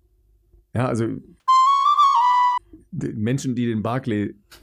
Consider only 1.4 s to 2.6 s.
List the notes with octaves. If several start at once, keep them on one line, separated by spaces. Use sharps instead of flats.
C6
C#6
D6
D6
C#6
A#5
B5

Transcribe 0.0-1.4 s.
Ja, also